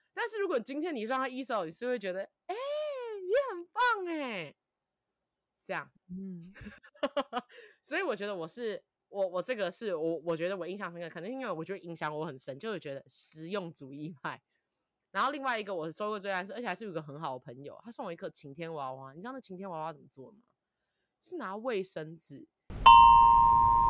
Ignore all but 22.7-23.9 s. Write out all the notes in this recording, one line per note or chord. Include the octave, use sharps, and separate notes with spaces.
A#5 C6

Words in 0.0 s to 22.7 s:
但是如果今天你上 Aesop，你是会觉得，哎、欸，也很棒哎，这样，嗯，所以我觉得我是我我这个是我我觉得我印象深刻，可能因为我觉得影响我很深，就是觉得实用主义派。”然后另外一个我收过最烂，而且还是有一个很好的朋友，他送我一颗晴天娃娃。你知道那晴天娃娃怎么做吗？是拿卫生纸